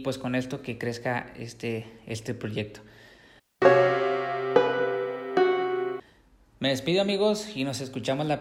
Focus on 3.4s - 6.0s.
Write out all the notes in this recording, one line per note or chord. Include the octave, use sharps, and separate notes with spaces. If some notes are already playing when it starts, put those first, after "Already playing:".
C3 F#4 C#5 F5
B4
F#4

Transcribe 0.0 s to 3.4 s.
pues con esto que crezca este, este proyecto.